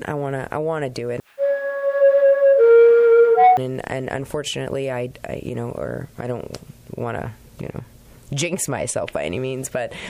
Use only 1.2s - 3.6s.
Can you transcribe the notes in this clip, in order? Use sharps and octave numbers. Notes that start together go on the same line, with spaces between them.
C#5
A#4
F#5